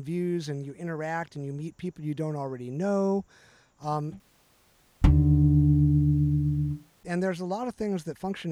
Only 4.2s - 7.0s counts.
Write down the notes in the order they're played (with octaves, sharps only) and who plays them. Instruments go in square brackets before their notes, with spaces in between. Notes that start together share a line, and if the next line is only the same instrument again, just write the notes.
[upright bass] D#2 D3